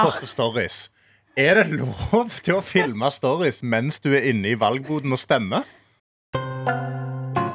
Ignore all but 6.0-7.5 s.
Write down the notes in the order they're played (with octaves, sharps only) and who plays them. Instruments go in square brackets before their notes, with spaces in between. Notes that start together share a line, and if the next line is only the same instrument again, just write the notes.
[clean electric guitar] C3 C5
[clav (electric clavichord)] B3 F5
[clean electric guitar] A2 C#3 F#3 [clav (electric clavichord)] F4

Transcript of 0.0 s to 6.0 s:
poste stories. Er det lov til å filme stories mens du er inne i valgboden og stemmer?